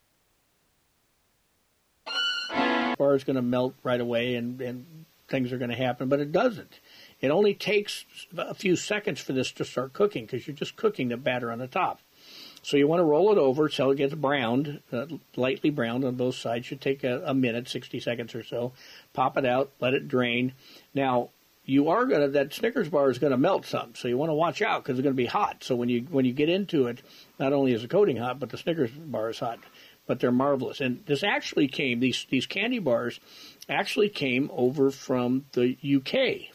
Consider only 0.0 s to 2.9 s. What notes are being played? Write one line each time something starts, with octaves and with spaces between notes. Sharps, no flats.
F6 F#6
B3 C#4 E4 F4 A4